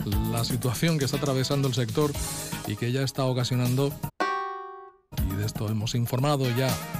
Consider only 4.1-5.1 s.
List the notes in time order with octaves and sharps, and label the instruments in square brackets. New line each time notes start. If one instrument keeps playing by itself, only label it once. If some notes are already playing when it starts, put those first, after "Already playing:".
[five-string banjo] F#4 G4